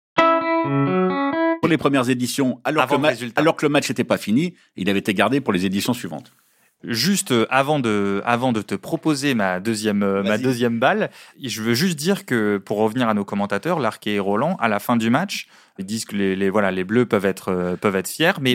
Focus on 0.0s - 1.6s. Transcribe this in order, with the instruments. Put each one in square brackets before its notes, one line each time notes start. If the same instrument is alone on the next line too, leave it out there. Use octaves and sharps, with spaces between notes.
[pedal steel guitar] C#4 E4 E5
E4
C#3
F#3
C#4
E4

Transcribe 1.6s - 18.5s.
pour les premières éditions, alors Avant que, le alors que le match n'était pas fini, il avait été gardé pour les éditions suivantes. Juste euh, avant de, avant de te proposer ma deuxième, euh, ma deuxième balle, je veux juste dire que pour revenir à nos commentateurs, Larquet et Roland, à la fin du match, ils disent que les, les, voilà, les Bleus peuvent être, euh, peuvent être fiers, mais